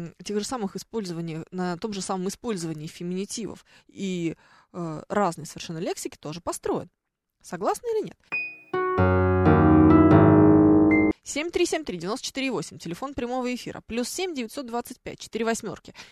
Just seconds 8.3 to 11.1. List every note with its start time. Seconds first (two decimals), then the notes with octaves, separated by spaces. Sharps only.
8.32 D#7
8.73 F#4
8.98 F#2
9.45 D#2
9.90 E4
10.11 G#1
10.91 C7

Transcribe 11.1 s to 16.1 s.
7373948, телефон прямого эфира. Плюс 7 925 4 восьмерки